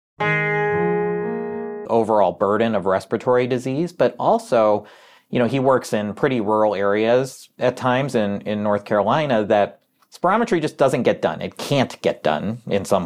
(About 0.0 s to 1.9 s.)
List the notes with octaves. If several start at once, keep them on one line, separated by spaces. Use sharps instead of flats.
D#3 G#3
F3
A#3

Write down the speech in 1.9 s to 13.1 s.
overall burden of respiratory disease, but also, you know, he works in pretty rural areas at times in, in North Carolina that spirometry just doesn't get done. It can't get done in some